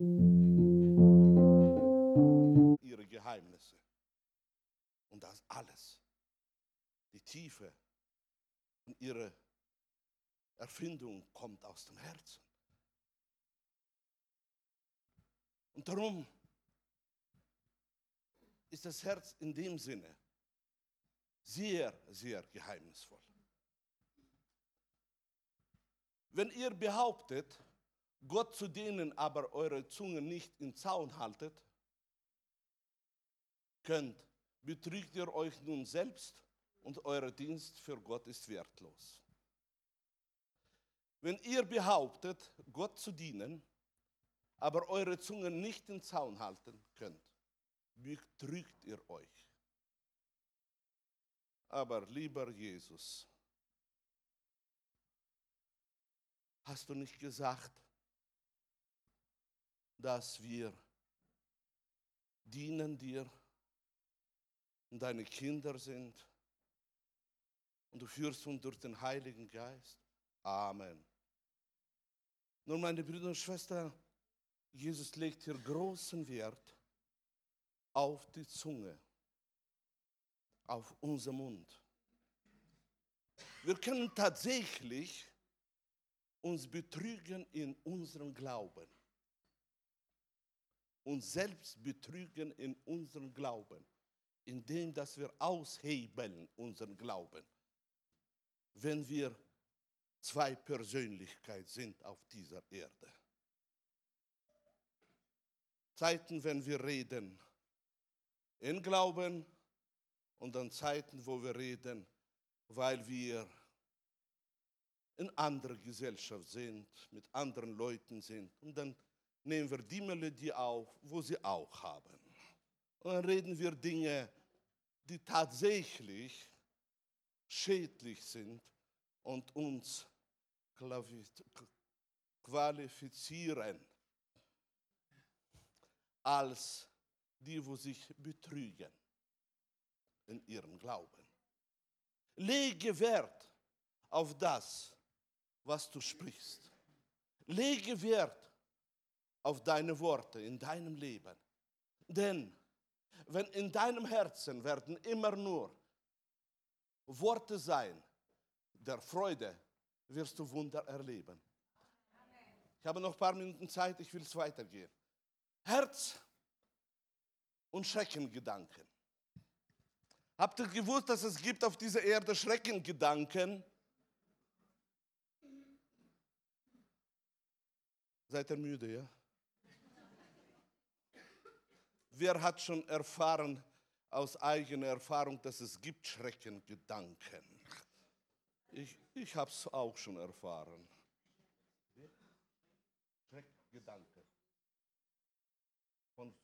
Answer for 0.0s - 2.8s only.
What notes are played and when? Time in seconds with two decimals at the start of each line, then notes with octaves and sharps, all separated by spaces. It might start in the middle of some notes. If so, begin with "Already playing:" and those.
Already playing: F3
0.18 F2
0.58 F3
0.97 F2
1.36 C4
1.76 C4
2.15 D3
2.55 D3